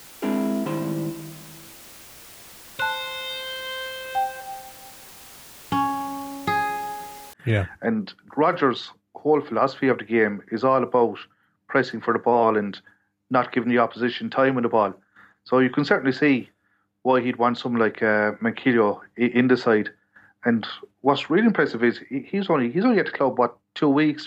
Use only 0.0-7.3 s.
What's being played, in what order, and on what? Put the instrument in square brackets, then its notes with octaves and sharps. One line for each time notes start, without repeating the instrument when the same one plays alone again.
[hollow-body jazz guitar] G#3 C4 D4 E4 G#4 A#4
A2 D#3 G3 E4 C5 C6
[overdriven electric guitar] C5 [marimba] A5 F#6
[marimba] G5
[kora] C#4
G#4